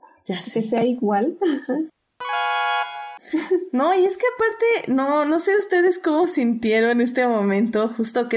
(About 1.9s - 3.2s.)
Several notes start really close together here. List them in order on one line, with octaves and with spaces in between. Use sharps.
B4 C#6 G#5 F5